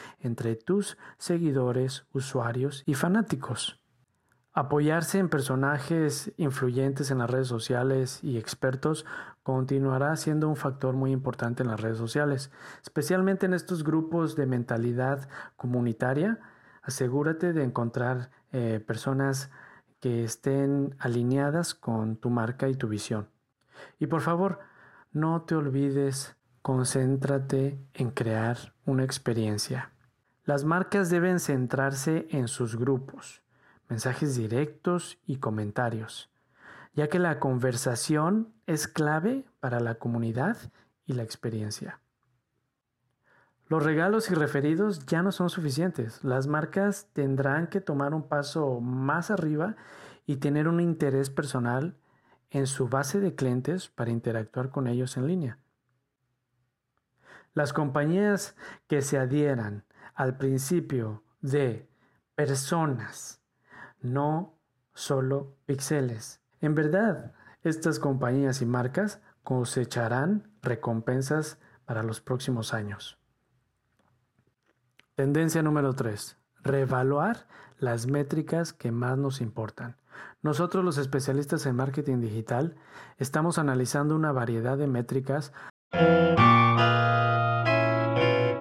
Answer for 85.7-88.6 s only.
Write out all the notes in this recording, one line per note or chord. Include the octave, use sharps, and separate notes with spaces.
F2 E3 F5
A#2 D4 G4 C#6 D6
F4 G#4 B4 D#5 F5
C#4 E4 E5 G#5 C6
B2 F4